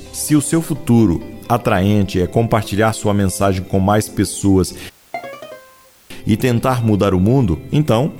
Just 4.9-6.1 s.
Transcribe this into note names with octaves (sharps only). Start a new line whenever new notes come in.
F5
C#5
D5
D#5
C5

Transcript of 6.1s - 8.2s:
e tentar mudar o mundo, então